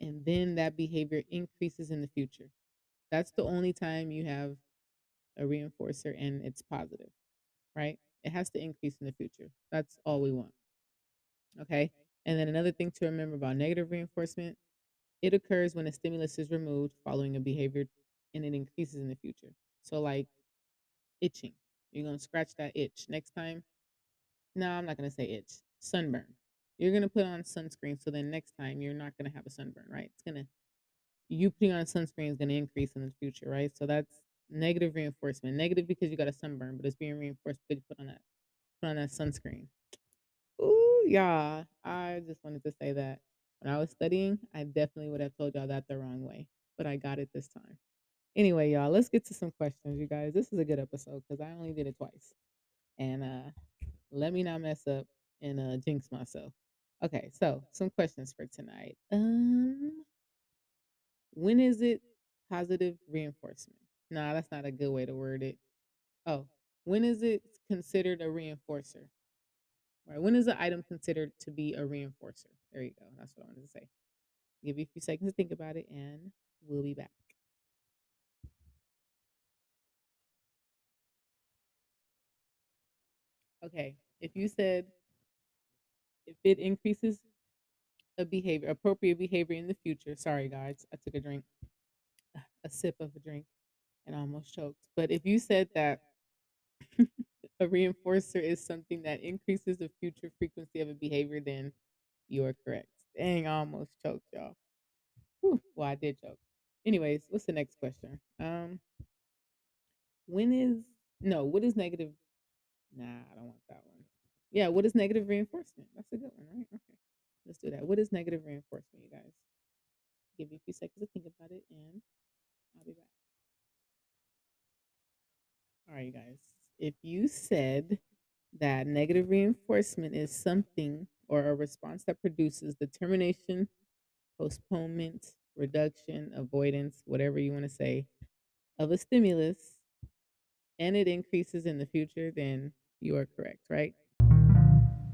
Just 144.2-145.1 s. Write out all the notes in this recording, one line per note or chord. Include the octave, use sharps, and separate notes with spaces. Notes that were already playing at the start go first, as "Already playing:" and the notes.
Already playing: C2 A#2
D#3
G3
D3 F3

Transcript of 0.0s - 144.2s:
And then that behavior increases in the future. That's the only time you have a reinforcer and it's positive, right? It has to increase in the future. That's all we want. Okay. And then another thing to remember about negative reinforcement it occurs when a stimulus is removed following a behavior and it increases in the future. So, like itching, you're going to scratch that itch. Next time, no, I'm not going to say itch, sunburn. You're going to put on sunscreen. So then next time, you're not going to have a sunburn, right? It's going to, you putting on sunscreen is going to increase in the future, right? So that's negative reinforcement. Negative because you got a sunburn, but it's being reinforced because you put on that, put on that sunscreen. Ooh, yeah. I just wanted to say that when I was studying, I definitely would have told y'all that the wrong way, but I got it this time. Anyway, y'all, let's get to some questions, you guys. This is a good episode because I only did it twice. And uh let me not mess up and uh jinx myself. Okay, so some questions for tonight. Um when is it positive reinforcement? Nah, that's not a good way to word it. Oh, when is it considered a reinforcer? Right. When is the item considered to be a reinforcer? There you go. That's what I wanted to say. Give you a few seconds to think about it, and we'll be back. Okay. If you said if it increases a behavior, appropriate behavior in the future. Sorry, guys. I took a drink, a sip of a drink, and almost choked. But if you said that a reinforcer is something that increases the future frequency of a behavior, then you are correct. Dang, I almost choked, y'all. Whew, well, I did choke. Anyways, what's the next question? Um, when is no? What is negative? Nah, I don't want that one. Yeah, what is negative reinforcement? That's a good one, right? Okay, let's do that. What is negative reinforcement, you guys? Give me a few seconds to think about it, and I'll be back. All right, you guys. If you said that negative reinforcement is something or a response that produces determination, postponement, reduction, avoidance, whatever you want to say, of a stimulus, and it increases in the future, then you are correct, right?